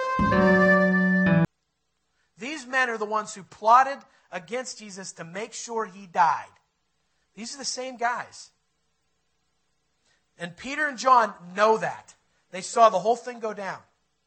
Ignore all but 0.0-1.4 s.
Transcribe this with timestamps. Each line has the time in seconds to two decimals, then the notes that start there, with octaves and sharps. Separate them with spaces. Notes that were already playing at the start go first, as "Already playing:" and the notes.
Already playing: C5
0.19 G3
0.32 F#3 D5
0.79 D5
1.26 E3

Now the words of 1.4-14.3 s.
These men are the ones who plotted against Jesus to make sure he died. These are the same guys. And Peter and John know that. They saw the whole thing go down.